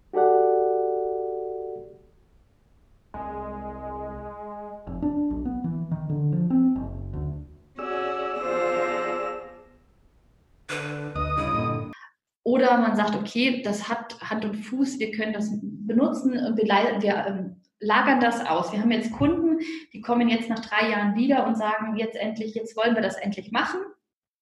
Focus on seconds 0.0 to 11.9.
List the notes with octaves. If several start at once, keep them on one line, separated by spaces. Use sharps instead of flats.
F#4 G4 A4 D5 F#5
C2 G#3
F1
D4
B1
B3
E3
D#3
D3
F3
C4
F#1
D2
C#4 F#4 G#4 D5 E6
F3 B3 F4 C5 A#6
D3 B4
D2 D#5 D#6
G2 C#3 E4
G2 A#2 D3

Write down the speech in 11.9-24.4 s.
Oder man sagt, okay, das hat Hand und Fuß, wir können das benutzen und wir, wir ähm, lagern das aus. Wir haben jetzt Kunden, die kommen jetzt nach drei Jahren wieder und sagen jetzt endlich, jetzt wollen wir das endlich machen.